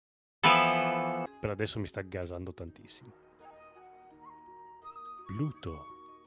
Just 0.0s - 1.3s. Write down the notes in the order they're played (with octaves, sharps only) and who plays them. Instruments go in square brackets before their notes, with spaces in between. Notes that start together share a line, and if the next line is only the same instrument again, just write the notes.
[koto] E3 F3 B3 A4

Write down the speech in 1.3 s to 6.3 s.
per adesso mi sta gasando tantissimo. Pluto,